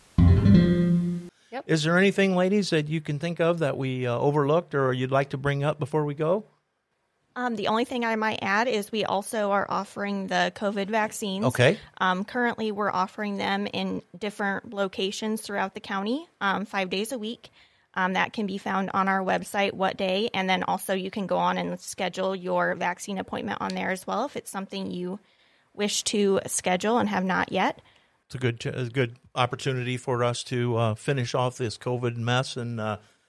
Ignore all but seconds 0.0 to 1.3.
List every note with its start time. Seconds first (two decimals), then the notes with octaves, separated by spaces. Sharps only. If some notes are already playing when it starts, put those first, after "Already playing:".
0.18 F2
0.27 C3
0.36 G#2
0.45 G3
0.54 F3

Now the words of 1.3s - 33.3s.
Yep. Is there anything, ladies, that you can think of that we uh, overlooked or you'd like to bring up before we go? Um, the only thing I might add is we also are offering the COVID vaccines. Okay. Um, currently, we're offering them in different locations throughout the county, um, five days a week. Um, that can be found on our website, what day, and then also you can go on and schedule your vaccine appointment on there as well if it's something you wish to schedule and have not yet. It's a good, a good opportunity for us to uh, finish off this COVID mess and uh,